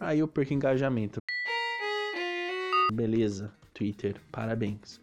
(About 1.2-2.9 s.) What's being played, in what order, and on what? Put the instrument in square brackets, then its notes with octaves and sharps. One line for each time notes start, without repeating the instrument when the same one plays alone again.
[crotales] B6
[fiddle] A#4
G#4
F4
F#4
[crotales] D#6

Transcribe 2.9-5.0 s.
Beleza, Twitter, parabéns.